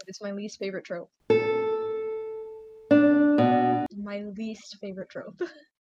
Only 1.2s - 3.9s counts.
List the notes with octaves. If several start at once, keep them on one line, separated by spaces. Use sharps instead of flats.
A4
D4
B2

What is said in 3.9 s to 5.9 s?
My least favorite trope.